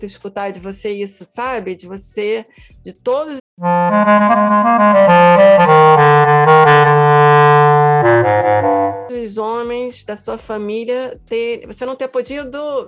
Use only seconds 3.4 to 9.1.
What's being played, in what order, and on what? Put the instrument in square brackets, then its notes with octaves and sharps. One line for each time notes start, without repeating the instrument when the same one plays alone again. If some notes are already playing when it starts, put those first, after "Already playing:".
[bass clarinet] F3
G#3
G#3
G#3
A#3
G#3
G#3
A#3
G#3
G3
F3
G3
F3
D#3
D3
D3
D#3
D3
D3
A#2
G#2
G#2
G2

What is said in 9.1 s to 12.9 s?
os homens da sua família, ter, você não ter podido